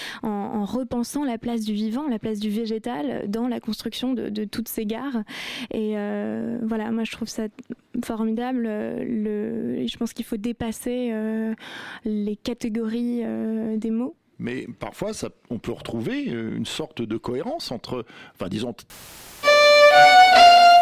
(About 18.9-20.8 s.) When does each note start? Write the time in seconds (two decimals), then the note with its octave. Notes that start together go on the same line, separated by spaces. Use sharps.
19.44 D5
19.93 F#5
20.35 F5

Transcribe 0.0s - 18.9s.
en, en repensant la place du vivant, la place du végétal dans la construction de, toutes ces gares. Et euh, voilà, moi je trouve ça formidable. Le, je pense qu'il faut dépasser euh, les catégories euh, des mots. Mais parfois, on peut retrouver une sorte de cohérence entre, enfin disons,